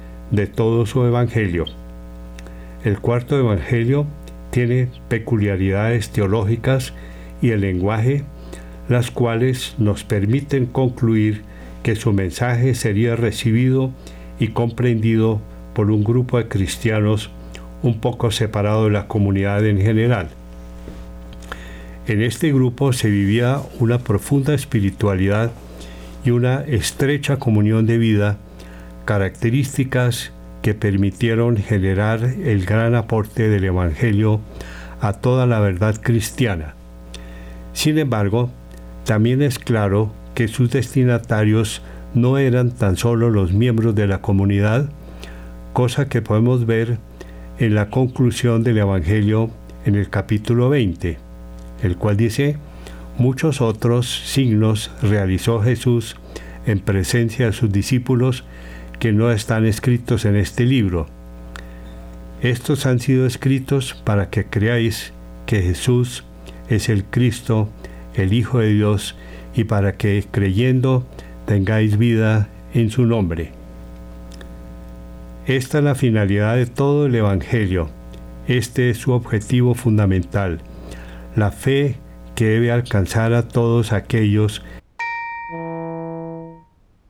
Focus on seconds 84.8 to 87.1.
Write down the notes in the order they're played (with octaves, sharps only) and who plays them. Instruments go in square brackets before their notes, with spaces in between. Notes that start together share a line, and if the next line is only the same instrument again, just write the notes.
[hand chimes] A#5 A#6 D7
[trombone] E3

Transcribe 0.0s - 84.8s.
de todo su Evangelio. El cuarto Evangelio tiene peculiaridades teológicas y el lenguaje, las cuales nos permiten concluir que su mensaje sería recibido y comprendido por un grupo de cristianos un poco separado de la comunidad en general. En este grupo se vivía una profunda espiritualidad y una estrecha comunión de vida, características que permitieron generar el gran aporte del Evangelio a toda la verdad cristiana. Sin embargo, también es claro que sus destinatarios no eran tan solo los miembros de la comunidad, cosa que podemos ver en la conclusión del Evangelio en el capítulo 20, el cual dice, Muchos otros signos realizó Jesús en presencia de sus discípulos que no están escritos en este libro. Estos han sido escritos para que creáis que Jesús es el Cristo, el Hijo de Dios, y para que creyendo tengáis vida en su nombre. Esta es la finalidad de todo el Evangelio. Este es su objetivo fundamental. La fe que debe alcanzar a todos aquellos